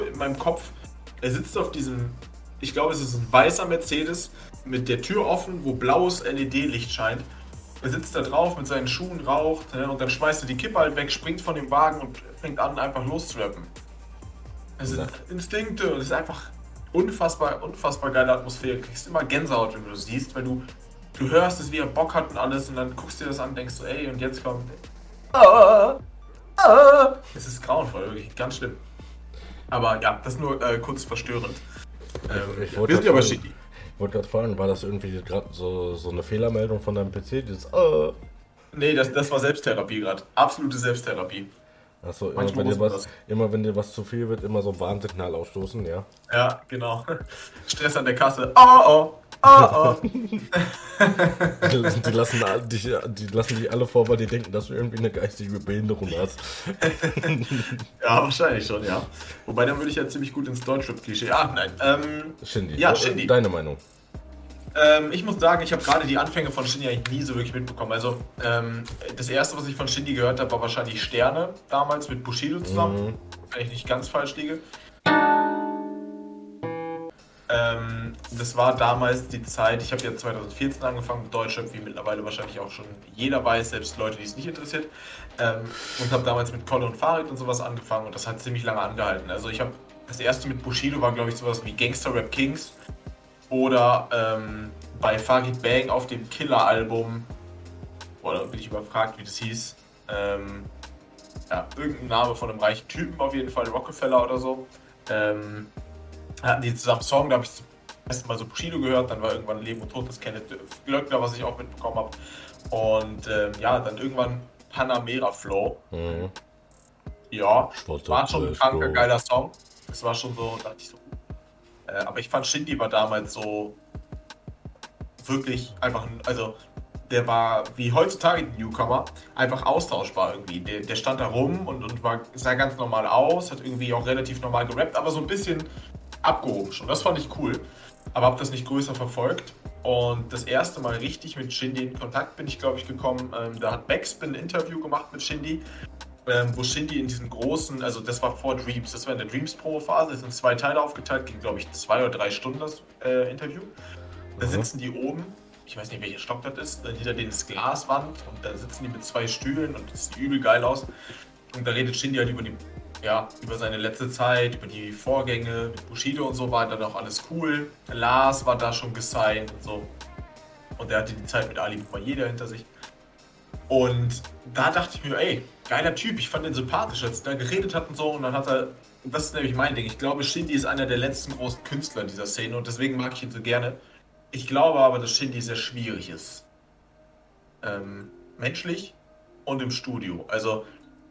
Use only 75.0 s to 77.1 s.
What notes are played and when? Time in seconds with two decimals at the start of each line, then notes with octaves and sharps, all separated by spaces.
75.06 G#3 D4 D#4 F#4 F#5 A5
76.63 E3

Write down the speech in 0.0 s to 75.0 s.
in meinem Kopf. Er sitzt auf diesem, ich glaube, es ist ein weißer Mercedes mit der Tür offen, wo blaues LED-Licht scheint. Er sitzt da drauf mit seinen Schuhen, raucht ne, und dann schmeißt er die Kippe halt weg, springt von dem Wagen und fängt an, einfach loszurappen. Es sind Instinkte und es ist einfach unfassbar, unfassbar geile Atmosphäre. Du kriegst immer Gänsehaut, wenn du das siehst, weil du, du hörst es, wie er Bock hat und alles und dann guckst du dir das an und denkst so, ey, und jetzt kommt. Ah, ah. Es ist grauenvoll, wirklich ganz schlimm. Aber ja, das nur äh, kurz verstörend. Ähm, ich, ich wir sind ja aber Ich wollte gerade fragen, war das irgendwie gerade so, so eine Fehlermeldung von deinem PC? Dieses, uh. Nee, das, das war Selbsttherapie gerade. Absolute Selbsttherapie. Achso, immer, wenn dir was, immer wenn dir was zu viel wird, immer so ein Warnsignal ausstoßen, ja? Ja, genau. Stress an der Kasse. Oh, oh, oh, oh. die, die, lassen, die, die lassen dich alle vor, weil die denken, dass du irgendwie eine geistige Behinderung hast. ja, wahrscheinlich schon, ja. Wobei, dann würde ich ja ziemlich gut ins Deutschrap-Klischee. Ah, nein. Ähm, Shindy. Ja, Shindy. Deine Meinung. Ähm, ich muss sagen, ich habe gerade die Anfänge von Shindy eigentlich nie so wirklich mitbekommen. Also ähm, das erste, was ich von Shindy gehört habe, war wahrscheinlich Sterne damals mit Bushido zusammen, mhm. wenn ich nicht ganz falsch liege.